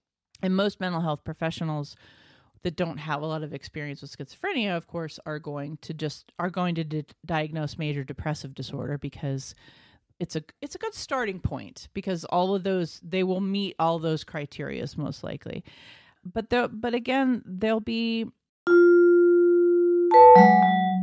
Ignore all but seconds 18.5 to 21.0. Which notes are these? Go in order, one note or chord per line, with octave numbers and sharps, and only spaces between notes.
F4
B4 A5
F#3 G#3
F#3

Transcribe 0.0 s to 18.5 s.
And most mental health professionals that don't have a lot of experience with schizophrenia of course are going to just are going to di- diagnose major depressive disorder because it's a it's a good starting point because all of those they will meet all those criterias most likely. But the but again they'll be